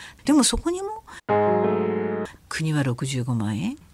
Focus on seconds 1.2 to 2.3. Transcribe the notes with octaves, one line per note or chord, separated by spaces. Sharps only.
G#2 G#3 G#4
F#3
A3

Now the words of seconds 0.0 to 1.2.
でもそこにも